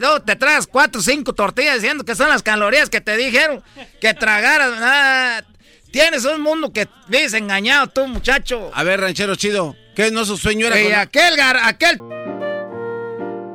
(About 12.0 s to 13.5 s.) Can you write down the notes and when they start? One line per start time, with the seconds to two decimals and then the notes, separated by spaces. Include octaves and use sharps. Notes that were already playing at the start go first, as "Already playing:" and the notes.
Already playing: A#2
12.10 D#5
12.25 G3 D4 F4
12.41 D5
12.72 A#2 A#4
13.19 G3 D4 F4